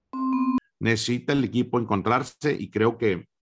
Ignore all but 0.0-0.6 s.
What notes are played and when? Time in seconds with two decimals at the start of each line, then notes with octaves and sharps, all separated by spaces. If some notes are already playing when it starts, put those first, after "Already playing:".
0.13 C4
0.33 B3